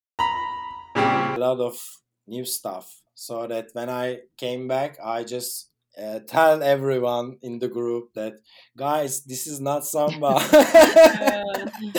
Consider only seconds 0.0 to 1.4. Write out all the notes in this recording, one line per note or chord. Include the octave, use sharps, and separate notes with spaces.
A#5 B5
A#2 C#3 G3 C4 G4